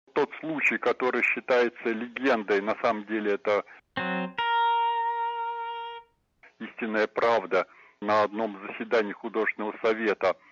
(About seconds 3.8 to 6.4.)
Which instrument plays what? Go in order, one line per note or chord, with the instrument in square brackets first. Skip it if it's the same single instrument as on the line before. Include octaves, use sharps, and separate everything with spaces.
[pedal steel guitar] F#3 C4
A#4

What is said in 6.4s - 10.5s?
истинная правда– на одном заседании художественного совета